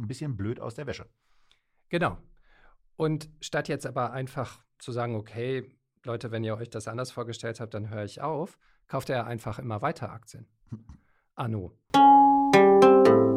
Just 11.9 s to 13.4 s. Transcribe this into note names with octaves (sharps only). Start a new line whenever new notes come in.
C#4
G3
C4
A2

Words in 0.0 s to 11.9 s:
ein bisschen blöd aus der Wäsche. Genau. Und statt jetzt aber einfach zu sagen, okay, Leute, wenn ihr euch das anders vorgestellt habt, dann höre ich auf, kauft er einfach immer weiter Aktien. Anno.